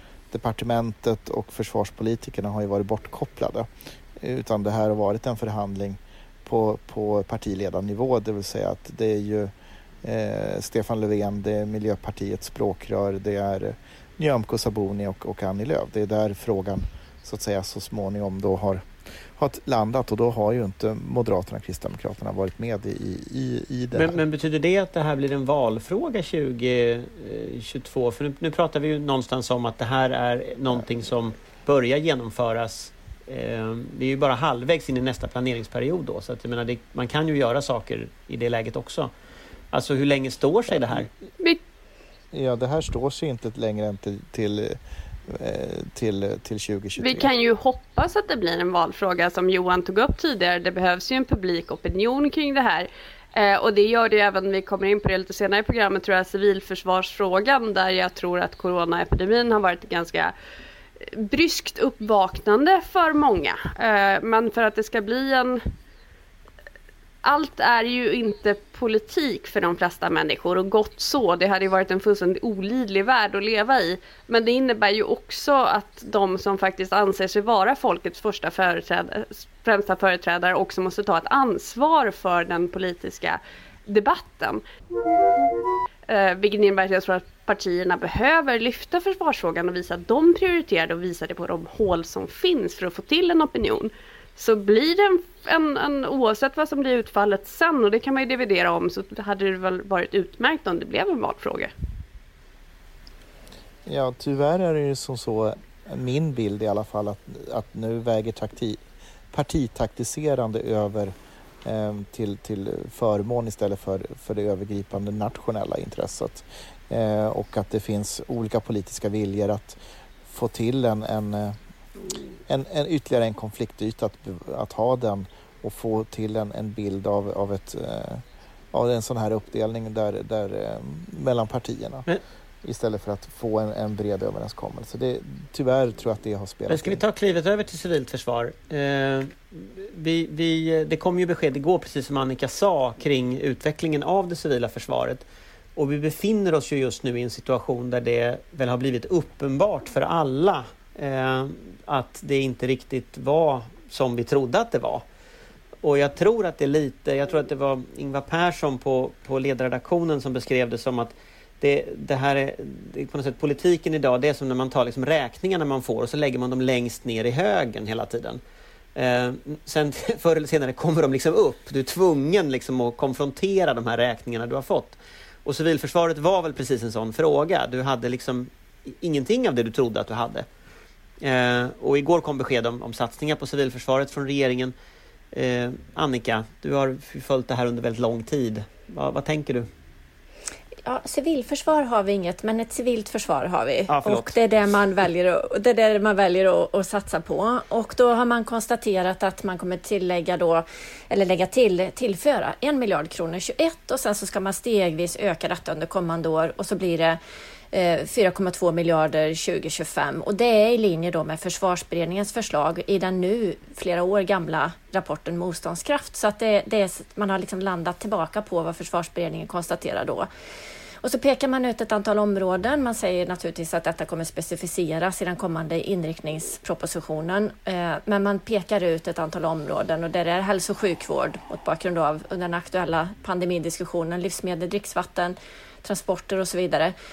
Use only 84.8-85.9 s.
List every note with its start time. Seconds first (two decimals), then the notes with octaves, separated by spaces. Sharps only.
84.89 F4 A#4
85.04 E4 F5
85.19 G4 B4
85.35 C#4
85.49 F4 A#4
85.64 F#4 B5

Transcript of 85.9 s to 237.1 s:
Eh, vilket innebär att jag tror att partierna behöver lyfta försvarsfrågan och visa att de prioriterar det och visa det på de hål som finns för att få till en opinion. Så blir det en, en, en, oavsett vad som blir utfallet sen och det kan man ju dividera om så hade det väl varit utmärkt om det blev en valfråga. Ja tyvärr är det ju som så, min bild i alla fall, att, att nu väger takti, partitaktiserande över eh, till, till förmån istället för, för det övergripande nationella intresset. Eh, och att det finns olika politiska viljor att få till en, en, eh, en, en ytterligare en konfliktyta att, att ha den och få till en, en bild av, av, ett, eh, av en sån här uppdelning där, där, mellan partierna. Men, istället för att få en, en bred överenskommelse. Det, tyvärr tror jag att det har spelat Men Ska vi ta klivet över till civilt försvar? Eh, vi, vi, det kom ju besked igår, precis som Annika sa, kring utvecklingen av det civila försvaret. Och vi befinner oss ju just nu i en situation där det väl har blivit uppenbart för alla eh, att det inte riktigt var som vi trodde att det var. Och jag tror att det är lite, jag tror att det var Ingvar Persson på, på ledarredaktionen som beskrev det som att det, det här är, det är på något sätt politiken idag, det är som när man tar liksom räkningarna man får och så lägger man dem längst ner i högen hela tiden. Eh, sen förr eller senare kommer de liksom upp. Du är tvungen liksom att konfrontera de här räkningarna du har fått. Och civilförsvaret var väl precis en sån fråga. Du hade liksom ingenting av det du trodde att du hade. Eh, och igår kom besked om, om satsningar på civilförsvaret från regeringen. Eh, Annika, du har följt det här under väldigt lång tid. Va, vad tänker du? Ja, civilförsvar har vi inget, men ett civilt försvar har vi. Ja, och det är det man väljer, att, det är det man väljer att, att, satsa på. Och då har man konstaterat att man kommer tillägga då, eller lägga till, tillföra en miljard kronor 21 och sen så ska man stegvis öka detta under kommande år och så blir det Eh, 4,2 miljarder 2025 och det är i linje då med försvarsberedningens förslag i den nu flera år gamla rapporten Motståndskraft. Så att det, det är, man har liksom landat tillbaka på vad försvarsberedningen konstaterar då. Och så pekar man ut ett antal områden. Man säger naturligtvis att detta kommer specificeras i den kommande inriktningspropositionen. Eh, men man pekar ut ett antal områden och där är hälso och sjukvård mot bakgrund av den aktuella pandemidiskussionen, livsmedel, dricksvatten, transporter och så vidare.